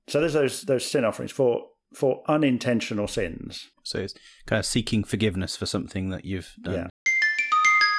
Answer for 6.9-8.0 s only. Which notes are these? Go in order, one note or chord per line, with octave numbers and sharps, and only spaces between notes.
C7
A6
D7
D#6
C7
G#6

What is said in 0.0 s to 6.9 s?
So there's those those sin offerings for for unintentional sins. So it's kind of seeking forgiveness for something that you've done.